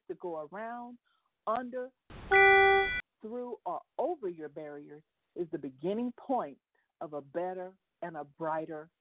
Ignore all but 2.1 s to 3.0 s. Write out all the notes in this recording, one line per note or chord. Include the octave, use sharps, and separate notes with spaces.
G4 F#6 B6 D7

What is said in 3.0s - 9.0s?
through, or over your barriers is the beginning point of a better and a brighter